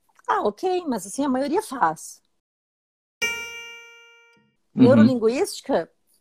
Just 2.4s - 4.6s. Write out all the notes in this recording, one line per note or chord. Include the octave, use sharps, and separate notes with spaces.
A#4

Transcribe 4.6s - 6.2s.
Uhum. Neurolinguística,